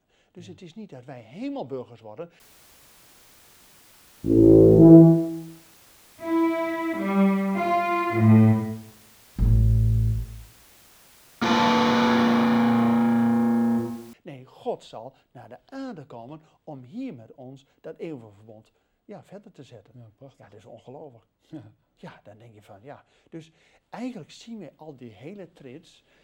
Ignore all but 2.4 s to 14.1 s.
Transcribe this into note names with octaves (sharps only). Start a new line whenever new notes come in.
A1
E3
E4
G3
F4
A2
A1
A#3 F4 B4 A5